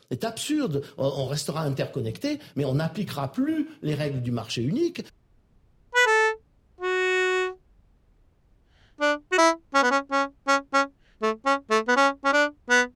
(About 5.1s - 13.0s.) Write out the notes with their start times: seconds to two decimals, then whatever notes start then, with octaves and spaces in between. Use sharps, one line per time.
5.95 B4
6.06 A4
6.81 F#4
9.01 D4
9.32 F#4
9.38 E4
9.74 C#4
9.83 B3
9.91 C#4
10.11 C#4
10.48 C#4
10.73 C#4
11.22 A3
11.46 C#4
11.70 A3
11.88 B3
11.96 C#4
12.25 C#4
12.33 D4
12.70 B3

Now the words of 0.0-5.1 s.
Est absurde. On, restera interconnecté, mais on n'appliquera plus les règles du marché unique